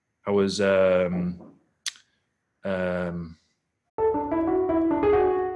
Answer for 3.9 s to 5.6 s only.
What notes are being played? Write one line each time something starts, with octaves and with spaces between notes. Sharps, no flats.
A4
D4
E4
F#4
E4
D4
G#4
F#4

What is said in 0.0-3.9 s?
I was um, um,